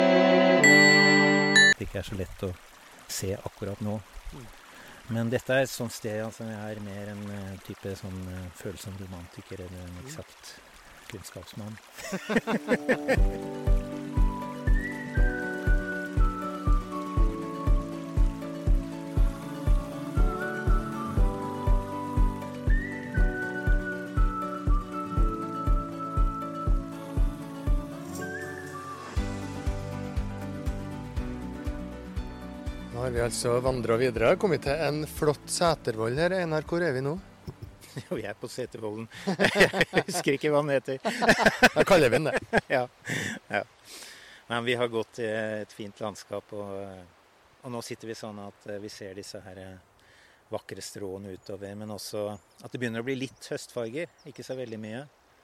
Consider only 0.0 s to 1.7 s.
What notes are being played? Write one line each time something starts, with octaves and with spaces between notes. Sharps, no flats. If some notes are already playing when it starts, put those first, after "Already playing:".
Already playing: F#3 C4 E4
D3 G3 D4 B6
A6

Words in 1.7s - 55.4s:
at det ikke er så lett å se akkurat nå. Men dette er et sånt sted altså, jeg er mer en uh, type sånn følsom romantiker enn en eksakt kunnskapsmann. Nå har vi altså vandra videre. Kommet til en flott setervoll her. Einar, hvor er vi nå? Jo, vi er på Setervollen. Jeg husker ikke hva den heter. Da kaller vi den det. ja. ja. Men vi har gått i et fint landskap, og, og, nå sitter vi sånn at vi ser disse her vakre stråene utover. Men også at det begynner å bli litt høstfarger. Ikke så veldig mye.